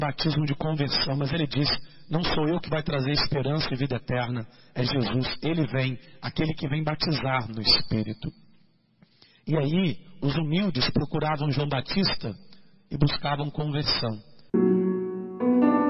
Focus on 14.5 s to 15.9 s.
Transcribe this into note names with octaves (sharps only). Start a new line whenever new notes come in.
F#3
B3
D4